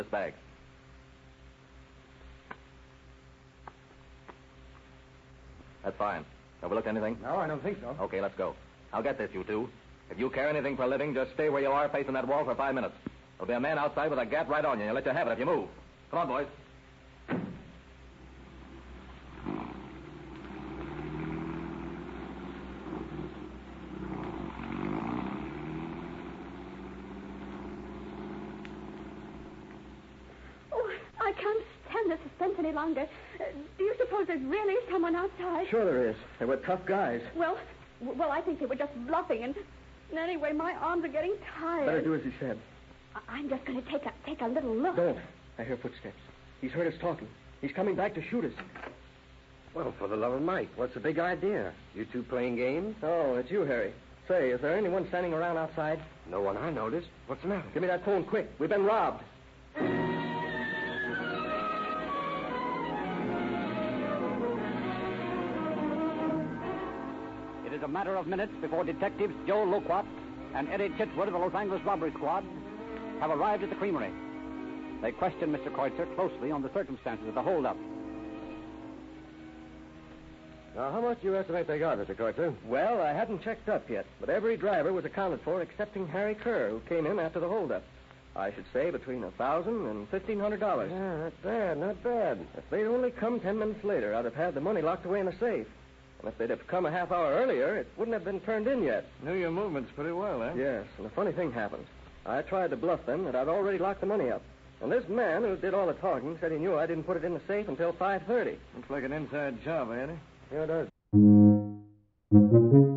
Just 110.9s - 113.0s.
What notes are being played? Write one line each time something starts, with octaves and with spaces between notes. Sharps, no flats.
G#2
G#2
A#2
C#3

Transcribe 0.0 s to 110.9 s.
this bag. That's fine. Have we looked at anything? No, I don't think so. Okay, let's go. I'll get this, you two. If you care anything for a living, just stay where you are facing that wall for five minutes. There'll be a man outside with a gat right on you, and he'll let you have it if you move. Come on, boys. Oh, I can't stand the suspense any longer. Uh, do you suppose there's really someone? Sure there is. They were tough guys. Well, well, I think they were just bluffing, and, and anyway, my arms are getting tired. Better do as he said. I- I'm just going to take a take a little look. Don't. I hear footsteps. He's heard us talking. He's coming back to shoot us. Well, for the love of Mike, what's the big idea? You two playing games? Oh, it's you, Harry. Say, is there anyone standing around outside? No one I noticed. What's the matter? Give me that phone quick. We've been robbed. Is a matter of minutes before detectives Joe Loquat and Eddie Chitwood of the Los Angeles Robbery Squad have arrived at the creamery. They question Mr. Kreutzer closely on the circumstances of the holdup. Now, how much do you estimate they got, Mr. Kreutzer? Well, I hadn't checked up yet, but every driver was accounted for excepting Harry Kerr, who came in after the holdup. I should say between a thousand and fifteen hundred dollars. Yeah, not bad, not bad. If they'd only come ten minutes later, I'd have had the money locked away in a safe. And if they'd have come a half hour earlier, it wouldn't have been turned in yet. Knew your movements pretty well, eh? Yes, and a funny thing happened. I tried to bluff them that I'd already locked the money up. And this man who did all the talking said he knew I didn't put it in the safe until 5.30. Looks like an inside job, ain't it? Yeah, it does,